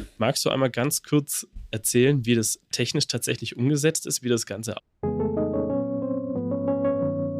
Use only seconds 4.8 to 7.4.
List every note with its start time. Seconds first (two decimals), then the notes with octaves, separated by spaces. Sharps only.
5.03 F2 C#3 E3 G#3 B3 G#4
5.19 A3 A4
5.37 D#4 D#5
5.54 C#4 C#5
5.70 A#2 F#3 B3 C#4 C#5
6.02 C4 C5
6.35 G#2 F3 A3 B3 B4
6.51 C#4 C#5
6.68 C#4 C#5
6.84 C#4 C#5
7.02 G2 D#3 F#3 B3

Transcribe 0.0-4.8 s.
Magst du einmal ganz kurz erzählen, wie das technisch tatsächlich umgesetzt ist, wie das Ganze